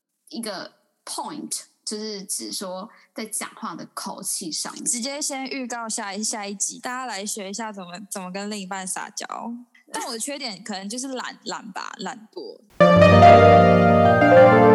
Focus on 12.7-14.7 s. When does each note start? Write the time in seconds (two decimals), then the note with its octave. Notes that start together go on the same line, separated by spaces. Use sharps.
12.80 F3 D5
12.96 G2
13.01 D#5
13.12 A#3
13.22 G2 F5
13.43 G2
13.58 F3
13.75 F3
13.90 A#3
14.05 A#2 G5
14.21 D4 F5
14.31 C5
14.37 G3 D5
14.52 A#3 A4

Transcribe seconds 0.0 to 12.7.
一个 point。就是指说在讲话的口气上，直接先预告下一下一集，大家来学一下怎么怎么跟另一半撒娇。但我的缺点可能就是懒懒吧，懒惰。